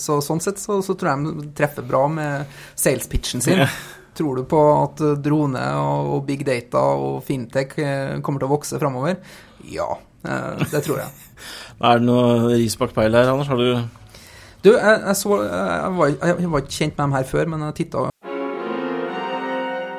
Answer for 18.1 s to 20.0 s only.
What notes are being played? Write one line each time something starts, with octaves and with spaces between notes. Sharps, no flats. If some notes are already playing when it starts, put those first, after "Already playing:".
F#3 C#4 E4 F4 G#4 C#5
E3 A3 B3 C4 F4 A#4
F3 G3 C4 C5 F#5 A#5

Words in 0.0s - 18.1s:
så sånn sett så, så, tror jeg de treffer bra med sales pitchen sin. Ja. Tror du på at drone og, og big data og fintech eh, kommer til å vokse framover? Ja, eh, det tror jeg. er det noe ris bak peilet her, Anders? Har du du, jeg, jeg, så, jeg, var, jeg, var, ikke kjent med dem her før, men jeg titta